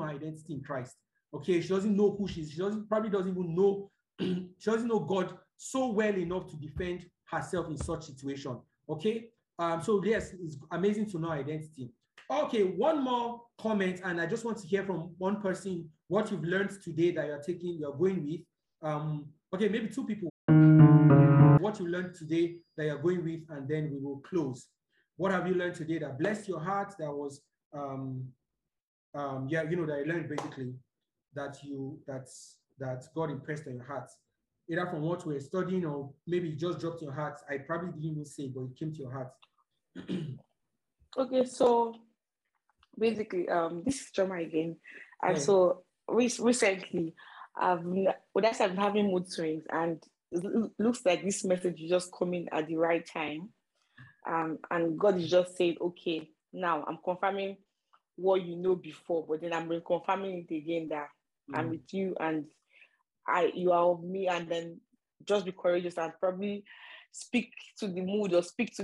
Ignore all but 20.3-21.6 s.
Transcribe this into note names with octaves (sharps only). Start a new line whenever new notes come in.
D#3
D3
C#3
D3